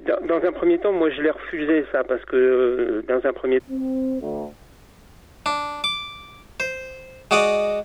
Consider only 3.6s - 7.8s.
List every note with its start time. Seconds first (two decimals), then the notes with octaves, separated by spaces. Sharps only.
3.71 C4
4.20 D2
5.46 D4
5.84 D6
6.60 C5
7.31 G#3 F#4 D5 D#5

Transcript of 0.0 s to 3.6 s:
dans, un premier temps, moi, je l'ai refusé ça parce que euh, dans un premier